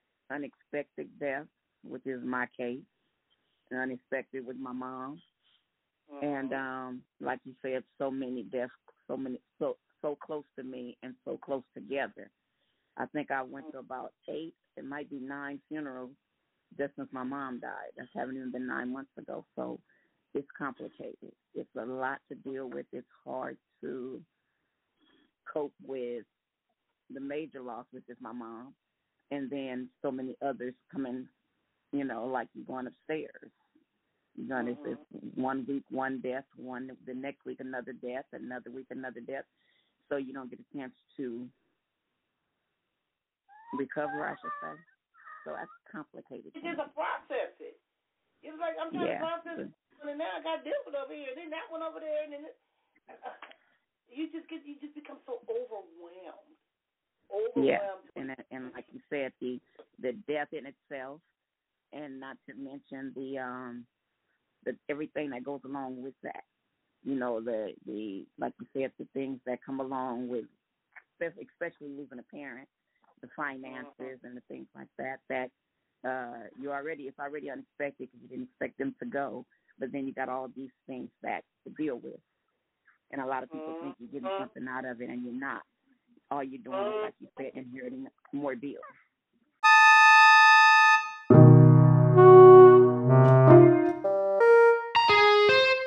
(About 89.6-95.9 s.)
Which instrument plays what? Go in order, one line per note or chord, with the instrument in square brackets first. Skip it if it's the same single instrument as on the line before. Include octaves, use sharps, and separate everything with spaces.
[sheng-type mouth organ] A5 D#6
[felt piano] B2 D#3
[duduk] F#4
C3
[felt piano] D#4 F4
[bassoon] G3
A#4
[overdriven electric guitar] A#5
G#4
C5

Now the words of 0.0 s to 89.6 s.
unexpected death, which is my case, and unexpected with my mom, mm-hmm. and um, like you said, so many deaths, so many, so so close to me and so close together. I think I went to about eight, it might be nine funerals just since my mom died. That haven't even been nine months ago. So it's complicated. It's a lot to deal with. It's hard to cope with the major loss, which is my mom, and then so many others coming, you know, like you going upstairs. You're going to mm-hmm. one week one death, one the next week another death, another week another death so you don't get a chance to recover, I should say. So that's complicated. You just process it. It's like I'm trying yeah. to process it, and now I got this one over here, and then that one over there, and then it, uh, you just get you just become so overwhelmed. Overwhelmed. Yeah, and and like you said, the the death in itself, and not to mention the um the everything that goes along with that you know the the like you said the things that come along with especially losing a parent the finances and the things like that that uh you already it's already unexpected because you didn't expect them to go. But then you got all these things that to deal with. And a lot of people think you're getting something out of it and you're not. All you're doing is like you said inheriting more bills.